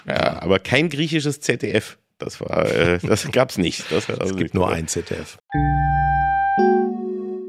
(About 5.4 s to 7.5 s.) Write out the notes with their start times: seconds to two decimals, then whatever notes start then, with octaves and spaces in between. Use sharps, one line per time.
5.52 B1 D3 G5 A6
6.58 G#3 A#3 F#4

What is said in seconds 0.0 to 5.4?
Ja, aber kein griechisches ZDF. Das war, äh, das gab's nicht. Das also es gibt nur ein ZDF.